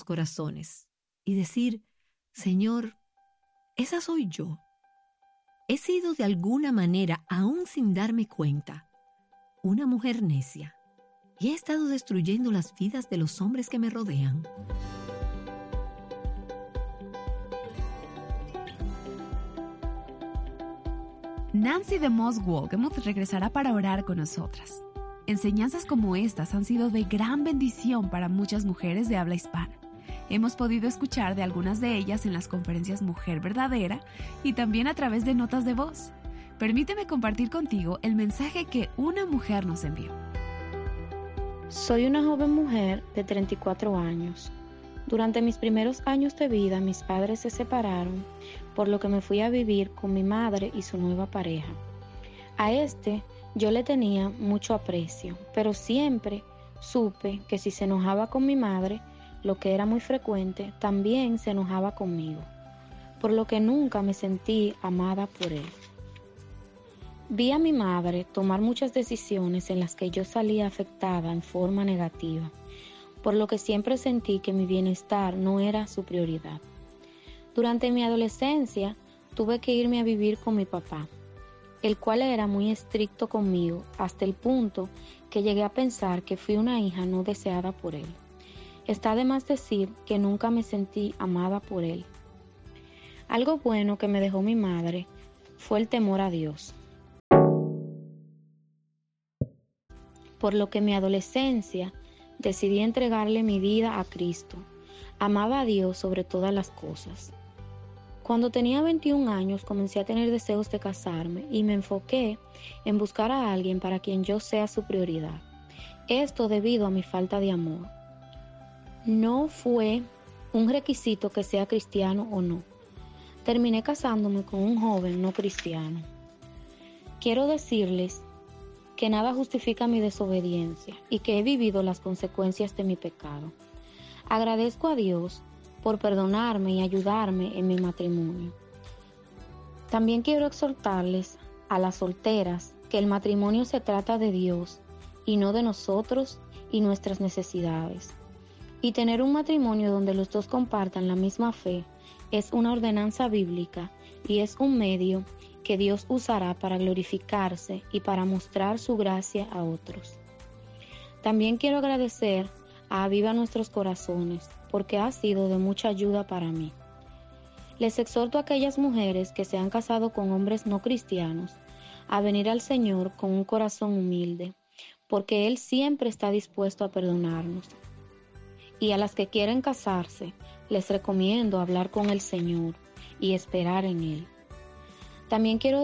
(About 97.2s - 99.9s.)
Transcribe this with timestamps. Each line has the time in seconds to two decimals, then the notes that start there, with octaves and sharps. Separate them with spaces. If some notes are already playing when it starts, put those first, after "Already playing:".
97.31 D#3 F#3 A3 C#4 F#4 G4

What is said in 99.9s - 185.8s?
por lo que en mi adolescencia decidí entregarle mi vida a Cristo. Amaba a Dios sobre todas las cosas. Cuando tenía 21 años comencé a tener deseos de casarme y me enfoqué en buscar a alguien para quien yo sea su prioridad. Esto debido a mi falta de amor. No fue un requisito que sea cristiano o no. Terminé casándome con un joven no cristiano. Quiero decirles que nada justifica mi desobediencia y que he vivido las consecuencias de mi pecado. Agradezco a Dios por perdonarme y ayudarme en mi matrimonio. También quiero exhortarles a las solteras que el matrimonio se trata de Dios y no de nosotros y nuestras necesidades. Y tener un matrimonio donde los dos compartan la misma fe es una ordenanza bíblica y es un medio que Dios usará para glorificarse y para mostrar su gracia a otros. También quiero agradecer Aviva Nuestros Corazones porque ha sido de mucha ayuda para mí. Les exhorto a aquellas mujeres que se han casado con hombres no cristianos a venir al Señor con un corazón humilde, porque Él siempre está dispuesto a perdonarnos. Y a las que quieren casarse, les recomiendo hablar con el Señor y esperar en Él. También quiero